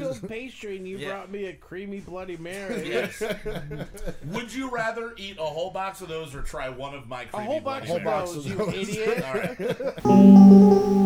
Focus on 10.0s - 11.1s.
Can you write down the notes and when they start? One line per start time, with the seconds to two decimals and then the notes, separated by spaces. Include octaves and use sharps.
10.05 B2 G3 G#4
10.36 G4
10.51 G4
10.62 G#4
10.71 G4